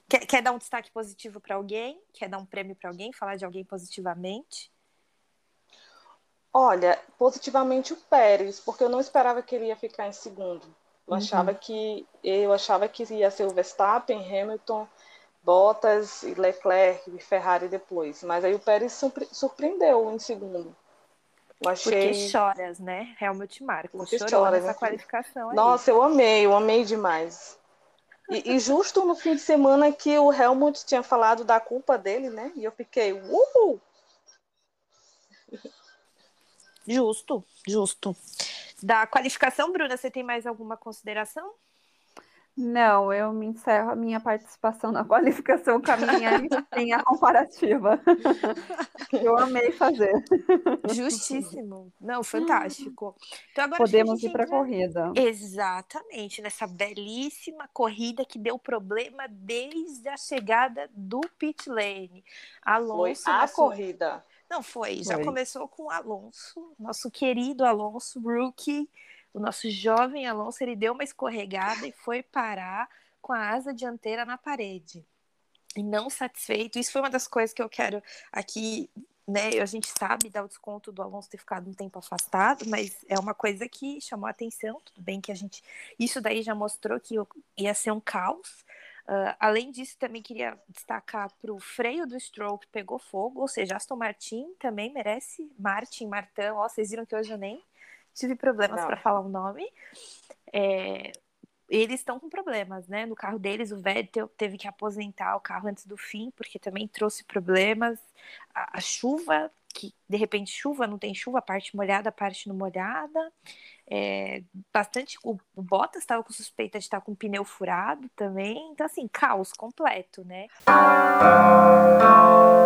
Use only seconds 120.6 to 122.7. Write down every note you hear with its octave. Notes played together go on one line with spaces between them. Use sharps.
G3 C#4 D4 F#5
G#2 F3
F3 A3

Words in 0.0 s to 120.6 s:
Quer, quer dar um destaque positivo para alguém? Quer dar um prêmio para alguém? Falar de alguém positivamente? Olha, positivamente o Pérez, porque eu não esperava que ele ia ficar em segundo. Eu uhum. achava que eu achava que ia ser o Verstappen, Hamilton, Bottas e Leclerc e Ferrari depois. Mas aí o Pérez surpreendeu em segundo. Eu achei... Porque choras, né? Helmut Marko. Porque chorou chora, nessa né? qualificação aí. Nossa, eu amei, eu amei demais. E, e, justo no fim de semana que o Helmut tinha falado da culpa dele, né? E eu fiquei, uhul! Justo, justo. Da qualificação, Bruna, você tem mais alguma consideração? Não, eu me encerro a minha participação na qualificação com a minha sem a comparativa. eu amei fazer. Justíssimo. Não, fantástico. Então agora Podemos ir para a corrida. Exatamente, nessa belíssima corrida que deu problema desde a chegada do pit lane. Alonso Foi a nosso... corrida. Não, foi. foi. Já começou com o Alonso, nosso querido Alonso, rookie, o nosso jovem Alonso. Ele deu uma escorregada e foi parar com a asa dianteira na parede. E não satisfeito. Isso foi uma das coisas que eu quero aqui né, a gente sabe dar o desconto do Alonso ter ficado um tempo afastado, mas é uma coisa que chamou a atenção, tudo bem que a gente, isso daí já mostrou que ia ser um caos, Uh, além disso, também queria destacar para o freio do Stroll que pegou fogo, ou seja, Aston Martin também merece, Martin, Martin, ó, vocês viram que hoje eu nem tive problemas para falar o nome. É, eles estão com problemas, né? No carro deles, o Vettel teve que aposentar o carro antes do fim, porque também trouxe problemas. A, a chuva que de repente chuva, não tem chuva, a parte molhada, a parte não molhada. É, bastante. O, o Bottas estava com suspeita de estar com o pneu furado também. Então, assim, caos completo, né?